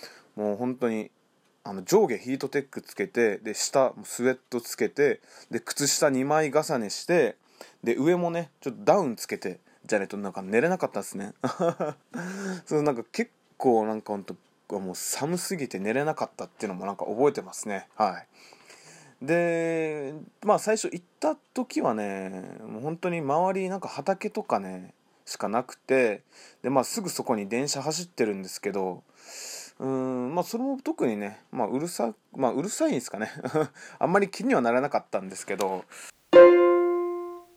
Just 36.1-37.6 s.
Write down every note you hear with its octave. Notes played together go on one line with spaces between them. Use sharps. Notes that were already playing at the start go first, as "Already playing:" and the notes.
F4 C5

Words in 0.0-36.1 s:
もう本当に、あの上下ヒートテックつけて、で、下スウェットつけて、で、靴下2枚重ねして、で、上もね、ちょっとダウンつけて、じゃないとなんか寝れなかったですね。そう、なんか結構なんかほんと、もう寒すぎて寝れなかったっていうのもなんか覚えてますね。はい。でまあ最初行った時はねもう本当に周りなんか畑とかねしかなくてでまあすぐそこに電車走ってるんですけどうんまあそれも特にね、まあ、うるさまあうるさいんですかね。あんまり気にはならなかったんですけど